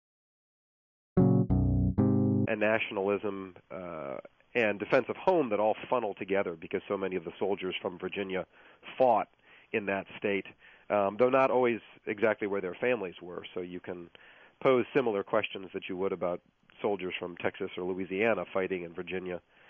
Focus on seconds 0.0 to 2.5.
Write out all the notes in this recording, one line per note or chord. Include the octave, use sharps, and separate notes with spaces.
A#2 C#3 F#3
B1 F#2
G#2 C3